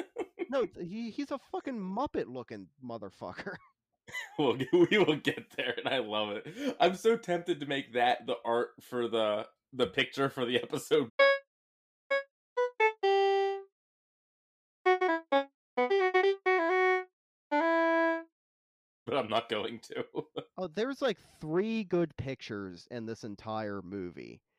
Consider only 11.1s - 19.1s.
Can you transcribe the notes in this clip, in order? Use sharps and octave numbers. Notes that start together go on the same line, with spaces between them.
C#5
C#5
B4
A4
G4
F#4
F#4
E4
C#4
B3
G4
F#4
F#4
G4
F#4
E4
F#4
D4
E4